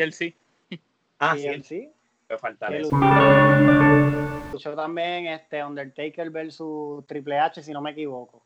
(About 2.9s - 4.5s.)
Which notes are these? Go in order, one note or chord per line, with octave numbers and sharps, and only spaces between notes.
C#3
G4
C#2 A4
D5
C#5
D4
D4
C#3 D5
A4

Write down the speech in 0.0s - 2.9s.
TLC. ah, y sí, él sí. me falta Que eso.